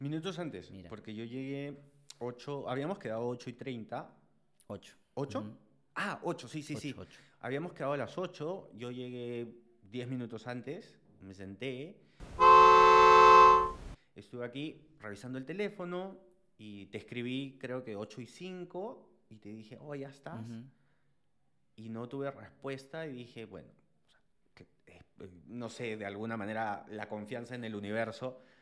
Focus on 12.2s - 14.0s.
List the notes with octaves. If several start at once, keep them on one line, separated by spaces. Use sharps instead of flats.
F#3 A4 C5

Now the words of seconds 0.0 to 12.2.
Minutos antes, Mira. porque yo llegué 8, habíamos quedado 8 y 30. 8. ¿8? Ah, 8, sí, sí, sí. Habíamos quedado a las 8, yo llegué 10 minutos antes, me senté,